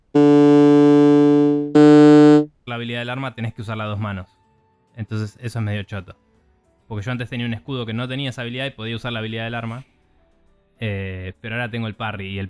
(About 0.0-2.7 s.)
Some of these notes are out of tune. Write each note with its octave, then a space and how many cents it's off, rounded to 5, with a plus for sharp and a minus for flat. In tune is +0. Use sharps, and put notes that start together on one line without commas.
D3 -15
D3 +30